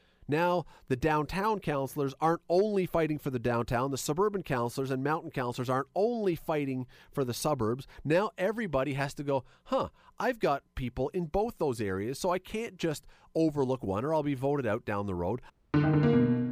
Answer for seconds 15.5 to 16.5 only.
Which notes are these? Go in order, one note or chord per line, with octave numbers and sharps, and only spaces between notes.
D3
D#3
D3
A#3
B2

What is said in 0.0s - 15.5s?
Now, the downtown councilors aren't only fighting for the downtown, the suburban councilors and mountain councilors aren't only fighting for the suburbs. Now, everybody has to go, huh, I've got people in both those areas, so I can't just overlook one or I'll be voted out down the road.